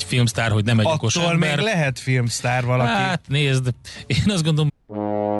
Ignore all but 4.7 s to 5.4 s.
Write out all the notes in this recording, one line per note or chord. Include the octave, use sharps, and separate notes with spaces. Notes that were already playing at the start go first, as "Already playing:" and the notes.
G#2